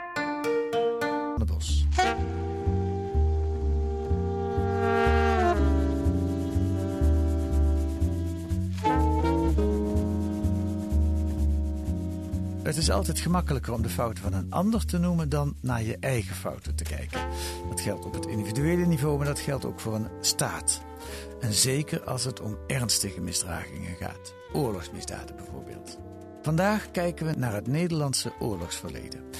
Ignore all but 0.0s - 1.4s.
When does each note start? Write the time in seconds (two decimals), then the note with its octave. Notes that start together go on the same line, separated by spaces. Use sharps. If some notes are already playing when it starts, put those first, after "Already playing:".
Already playing: F4
0.16 D4
0.44 A#4
0.73 A#3
1.01 D4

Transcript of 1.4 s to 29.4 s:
der Bos. Het is altijd gemakkelijker om de fouten van een ander te noemen dan naar je eigen fouten te kijken. Dat geldt op het individuele niveau, maar dat geldt ook voor een staat. En zeker als het om ernstige misdragingen gaat. Oorlogsmisdaden bijvoorbeeld. Vandaag kijken we naar het Nederlandse oorlogsverleden